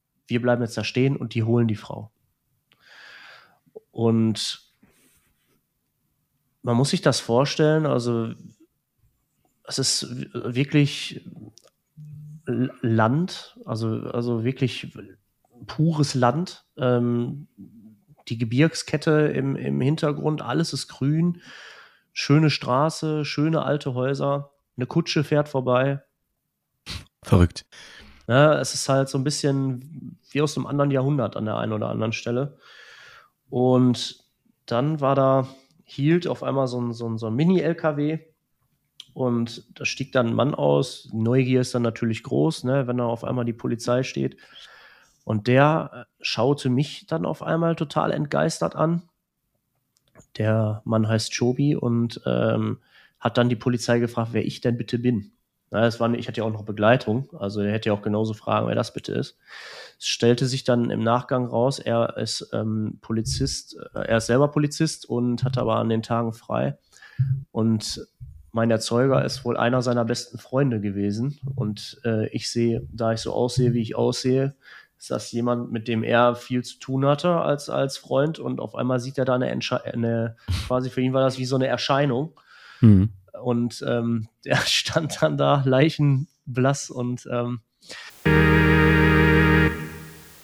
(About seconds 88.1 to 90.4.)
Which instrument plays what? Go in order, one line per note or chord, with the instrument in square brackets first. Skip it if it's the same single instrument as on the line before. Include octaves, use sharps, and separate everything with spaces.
[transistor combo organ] D#2 D#3 G3 G#4 A#4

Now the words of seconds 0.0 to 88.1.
wir bleiben jetzt da stehen und die holen die Frau. Und man muss sich das vorstellen, also es ist wirklich Land, also, also wirklich pures Land. Ähm, die Gebirgskette im, im Hintergrund, alles ist grün. Schöne Straße, schöne alte Häuser. Eine Kutsche fährt vorbei. Verrückt. Ja, es ist halt so ein bisschen wie aus einem anderen Jahrhundert an der einen oder anderen Stelle. Und dann war da, hielt auf einmal so ein, so ein, so ein Mini-LKW und da stieg dann ein Mann aus. Neugier ist dann natürlich groß, ne, wenn da auf einmal die Polizei steht. Und der äh, schaute mich dann auf einmal total entgeistert an. Der Mann heißt Chobi und ähm, hat dann die Polizei gefragt, wer ich denn bitte bin. Na, das war, ich hatte ja auch noch Begleitung, also er hätte ja auch genauso fragen, wer das bitte ist. Es stellte sich dann im Nachgang raus, er ist ähm, Polizist, äh, er ist selber Polizist und hat aber an den Tagen frei. Und mein Erzeuger ist wohl einer seiner besten Freunde gewesen. Und äh, ich sehe, da ich so aussehe, wie ich aussehe, ist das jemand, mit dem er viel zu tun hatte als, als Freund. Und auf einmal sieht er da eine, Entsche eine quasi für ihn war das wie so eine Erscheinung. Mhm. Und ähm, der stand dann da leichenblass und ähm,